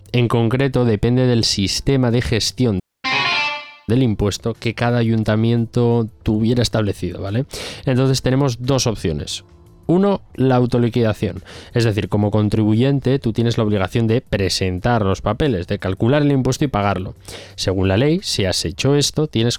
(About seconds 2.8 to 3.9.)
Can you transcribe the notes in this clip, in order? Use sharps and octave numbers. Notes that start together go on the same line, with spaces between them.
C4
C#3
F#4
F4
D4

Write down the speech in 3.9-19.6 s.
del impuesto que cada ayuntamiento tuviera establecido, ¿vale? Entonces tenemos dos opciones. Uno, la autoliquidación. Es decir, como contribuyente tú tienes la obligación de presentar los papeles, de calcular el impuesto y pagarlo. Según la ley, si has hecho esto, tienes